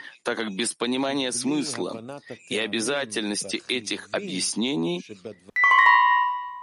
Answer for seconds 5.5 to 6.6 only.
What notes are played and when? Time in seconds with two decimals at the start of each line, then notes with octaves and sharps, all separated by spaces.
5.56 B6
5.64 C#6
5.71 C6
5.79 A#6
5.86 B5